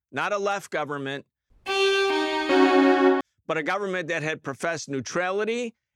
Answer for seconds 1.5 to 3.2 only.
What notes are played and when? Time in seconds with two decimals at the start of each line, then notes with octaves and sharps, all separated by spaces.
1.67 G4
2.12 D#4
2.49 C#4 F#4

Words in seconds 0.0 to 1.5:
not a left government,